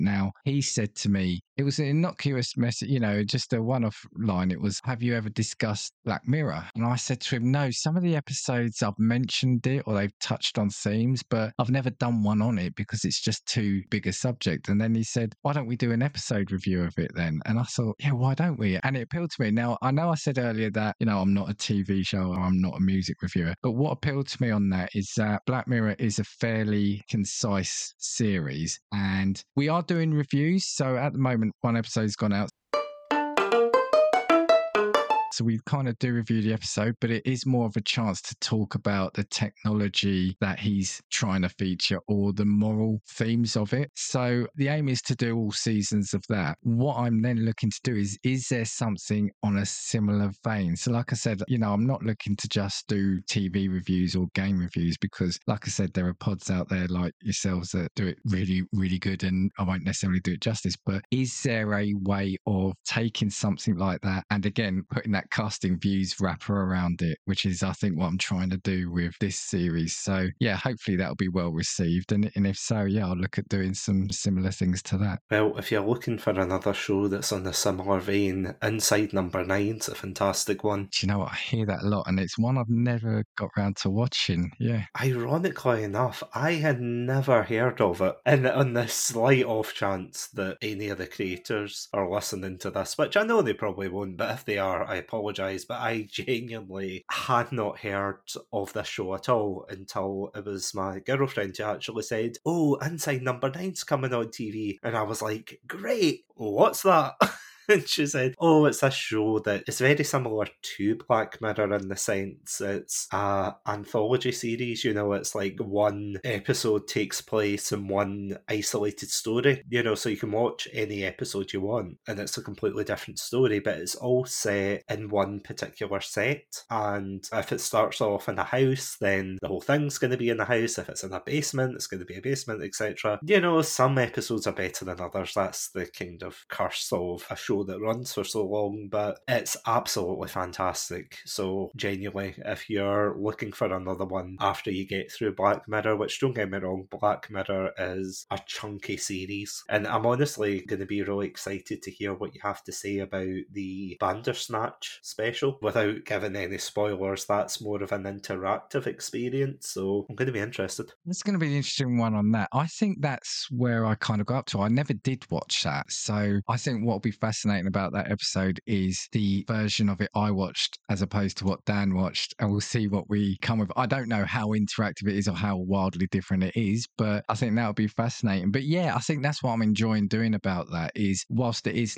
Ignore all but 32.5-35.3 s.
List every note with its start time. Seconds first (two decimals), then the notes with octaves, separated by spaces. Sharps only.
32.73 D5
33.11 D4
33.37 G3
33.52 A#3
33.74 C5
33.93 D#5
34.13 F#5
34.30 E4
34.49 E5
34.75 G#3
34.94 D5
35.10 A5